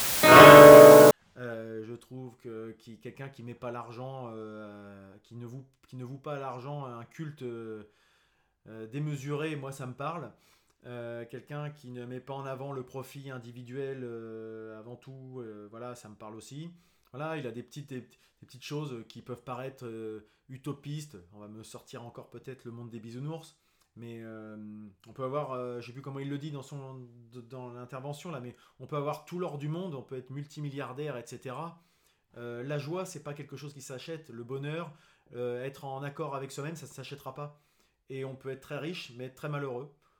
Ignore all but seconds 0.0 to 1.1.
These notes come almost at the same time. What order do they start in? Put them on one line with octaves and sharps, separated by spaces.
D#4 B2 A3 D3 G#3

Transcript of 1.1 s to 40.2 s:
Euh, je trouve que quelqu'un qui met pas l'argent, euh, qui ne voue qui ne voue pas l'argent un culte euh, démesuré, moi ça me parle. quelqu'un qui ne met pas en avant le profit individuel avant tout, voilà, ça me parle aussi. Voilà, il a des petites, des, petites choses qui peuvent paraître utopistes. On va me sortir encore peut-être le monde des bisounours. Mais euh, on peut avoir, euh, je sais plus comment il le dit dans, son, dans l'intervention là, mais on peut avoir tout l'or du monde, on peut être multimilliardaire, etc. Euh, la joie, c'est pas quelque chose qui s'achète. Le bonheur, être en accord avec soi-même, ça ne s'achètera pas. Et on peut être très riche, mais être très malheureux.